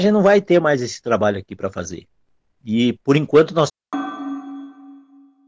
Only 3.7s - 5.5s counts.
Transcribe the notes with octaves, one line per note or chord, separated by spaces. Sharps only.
C#4 D6